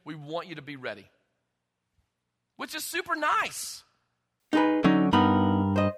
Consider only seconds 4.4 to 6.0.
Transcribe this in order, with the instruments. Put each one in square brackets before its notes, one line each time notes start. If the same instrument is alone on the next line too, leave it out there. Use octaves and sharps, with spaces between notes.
[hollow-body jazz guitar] D#4 G#4 B4
[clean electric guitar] D3 F#3 C#4 [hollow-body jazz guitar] D#4
[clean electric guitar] G2 A#4 B5 [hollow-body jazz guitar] B3 D#4
[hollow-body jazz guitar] C5 D#5